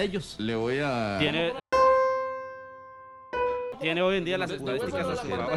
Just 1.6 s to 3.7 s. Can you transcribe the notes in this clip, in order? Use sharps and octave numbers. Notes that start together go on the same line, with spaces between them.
C5
B4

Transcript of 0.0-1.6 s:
de ellos. Le voy a. Tiene,